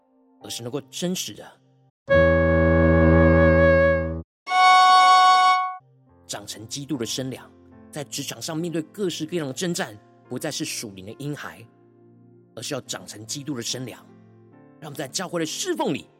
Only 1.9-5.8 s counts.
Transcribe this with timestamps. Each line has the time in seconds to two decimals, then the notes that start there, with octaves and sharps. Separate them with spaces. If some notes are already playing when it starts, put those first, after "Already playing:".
2.10 E2 C#5
4.51 F#5 C#6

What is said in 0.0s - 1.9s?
而是能够真实的